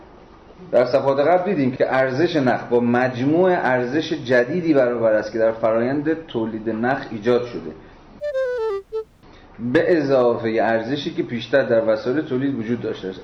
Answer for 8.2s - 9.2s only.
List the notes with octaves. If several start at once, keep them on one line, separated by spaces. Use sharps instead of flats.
D5
C5
B4
A4
G4
A4